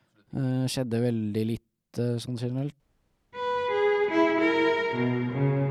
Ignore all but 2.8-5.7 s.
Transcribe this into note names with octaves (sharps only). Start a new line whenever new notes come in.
B4
G#4
E4
A#4
B2
C#3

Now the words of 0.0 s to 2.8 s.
Uh, skjedde veldig lite sånn generelt.